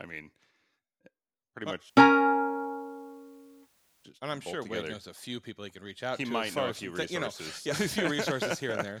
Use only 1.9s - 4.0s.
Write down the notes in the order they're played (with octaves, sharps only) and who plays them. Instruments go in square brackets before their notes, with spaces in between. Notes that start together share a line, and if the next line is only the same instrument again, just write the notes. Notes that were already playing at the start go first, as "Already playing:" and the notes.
[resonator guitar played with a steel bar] C#4 A#4 G#5 A#5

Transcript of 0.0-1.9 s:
I mean, pretty Well, much.